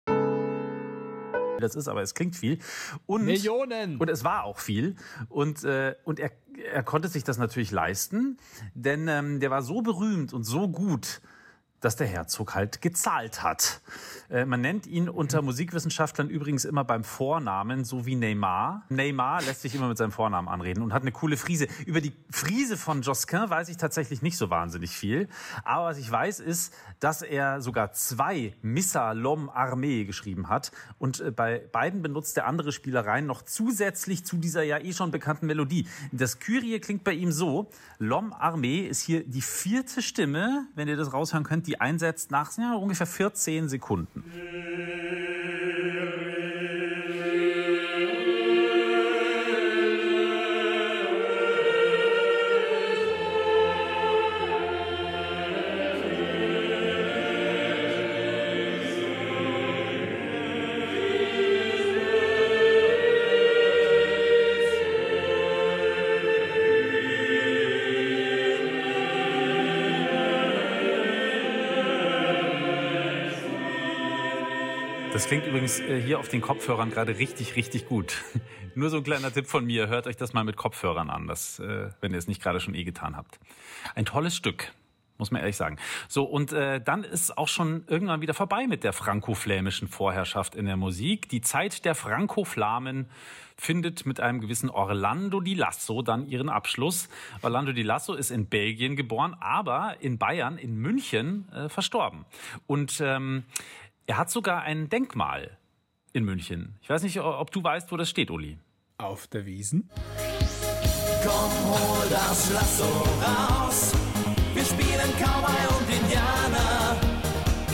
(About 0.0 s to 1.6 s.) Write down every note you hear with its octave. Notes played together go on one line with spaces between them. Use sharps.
C#3 G#3 B3 A4
B4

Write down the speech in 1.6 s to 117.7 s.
das ist, aber es klingt viel. Und, Millionen! Und es war auch viel. Und, äh, und er, er konnte sich das natürlich leisten, denn ähm, der war so berühmt und so gut, dass der Herzog halt gezahlt hat. Äh, man nennt ihn unter. Musikwissenschaftlern übrigens immer beim Vornamen, so wie Neymar. Neymar lässt sich immer mit seinem Vornamen anreden und hat eine coole Frise. Über die Frise von Josquin weiß ich tatsächlich nicht so wahnsinnig viel. Aber was ich weiß, ist, dass er sogar zwei Missa l'Homme Armee geschrieben hat. Und äh, bei beiden benutzt er andere Spielereien noch zusätzlich zu dieser ja eh schon bekannten Melodie. Das Kyrie klingt bei ihm so. L'Homme Armee ist hier die vierte Stimme, wenn ihr das raushören könnt, die einsetzt nach ja, ungefähr 14 Sekunden. Klingt übrigens äh, hier auf den Kopfhörern gerade richtig, richtig gut. Nur so ein kleiner Tipp von mir, hört euch das mal mit Kopfhörern an, das, äh, wenn ihr es nicht gerade schon eh getan habt. Ein tolles Stück, muss man ehrlich sagen. So, und äh, dann ist auch schon irgendwann wieder vorbei mit der franco-flämischen Vorherrschaft in der Musik. Die Zeit der Franco-Flamen findet mit einem gewissen Orlando di Lasso dann ihren Abschluss. Orlando di Lasso ist in Belgien geboren, aber in Bayern, in München äh, verstorben. Und ähm, er hat sogar ein Denkmal in München. Ich weiß nicht, ob du weißt, wo das steht, Uli. Auf der Wiesen. Komm, hol das Lasso raus. Wir spielen Cowboy und Indianer.